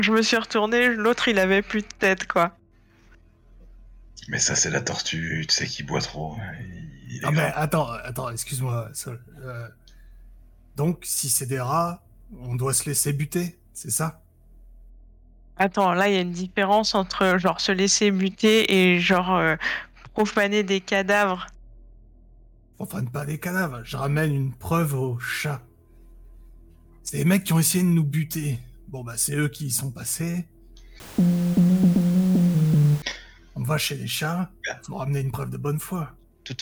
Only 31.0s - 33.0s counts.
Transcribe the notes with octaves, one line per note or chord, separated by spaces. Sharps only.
F3
F3
F#3
F3
F3
F#3
F3
D#3
D3